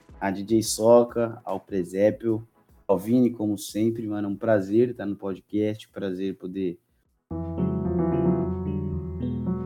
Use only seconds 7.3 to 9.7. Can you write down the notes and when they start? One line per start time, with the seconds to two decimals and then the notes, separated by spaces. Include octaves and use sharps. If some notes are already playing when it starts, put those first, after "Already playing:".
7.31 F2 E3
7.58 C#3 F3 F#3 G#3
7.85 E2 F3
7.99 E3
8.11 C#3 E3 F3 G3
8.25 F#3
8.39 F2
8.65 D3 G3
8.93 E2
9.20 B2 G#3 B3
9.46 F#3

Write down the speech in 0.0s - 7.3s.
A DJ Soca, ao Presépio, ao Vini, como sempre, mano. É um prazer estar no podcast, prazer poder